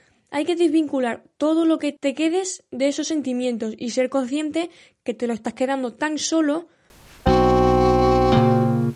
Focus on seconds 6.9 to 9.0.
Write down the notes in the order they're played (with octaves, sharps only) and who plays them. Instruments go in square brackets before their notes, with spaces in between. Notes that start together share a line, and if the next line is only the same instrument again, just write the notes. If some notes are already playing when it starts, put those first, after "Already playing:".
[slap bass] B1 [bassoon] C4 [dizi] F#4
[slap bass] A#2 C#3 A#3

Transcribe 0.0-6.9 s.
Hay que desvincular todo lo que te quedes de esos sentimientos y ser consciente que te lo estás quedando tan solo